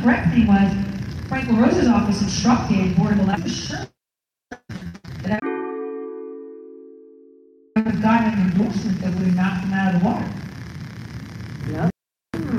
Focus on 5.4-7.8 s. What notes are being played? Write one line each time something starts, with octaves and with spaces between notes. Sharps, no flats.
C#4 E4 F#4 A4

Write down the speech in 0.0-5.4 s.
correct thing was Frank LaRose's office instructed Board of Elections that I